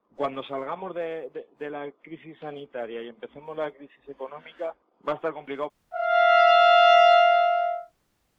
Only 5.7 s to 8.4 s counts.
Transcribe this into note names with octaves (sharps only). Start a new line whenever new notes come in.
E5 F5